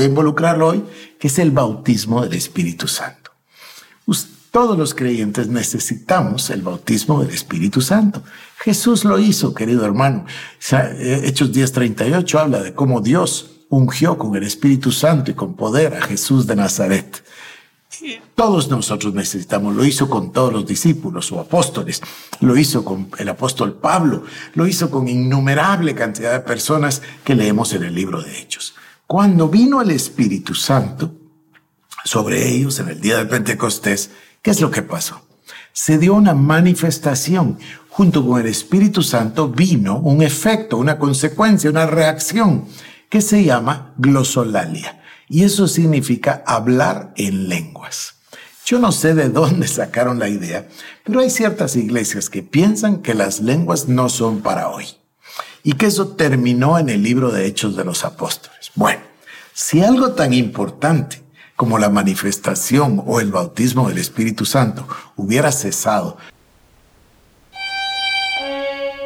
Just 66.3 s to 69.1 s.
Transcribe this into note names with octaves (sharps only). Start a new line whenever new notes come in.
G5
C#4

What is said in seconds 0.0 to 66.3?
a involucrarlo hoy, que es el bautismo del Espíritu Santo. Todos los creyentes necesitamos el bautismo del Espíritu Santo. Jesús lo hizo, querido hermano. Hechos 10:38 habla de cómo Dios ungió con el Espíritu Santo y con poder a Jesús de Nazaret. Todos nosotros necesitamos, lo hizo con todos los discípulos o apóstoles, lo hizo con el apóstol Pablo, lo hizo con innumerable cantidad de personas que leemos en el libro de Hechos. Cuando vino el Espíritu Santo sobre ellos en el día de Pentecostés, ¿qué es lo que pasó? Se dio una manifestación. Junto con el Espíritu Santo vino un efecto, una consecuencia, una reacción que se llama glosolalia. Y eso significa hablar en lenguas. Yo no sé de dónde sacaron la idea, pero hay ciertas iglesias que piensan que las lenguas no son para hoy y que eso terminó en el libro de Hechos de los Apóstoles. Bueno, si algo tan importante como la manifestación o el bautismo del Espíritu Santo hubiera cesado,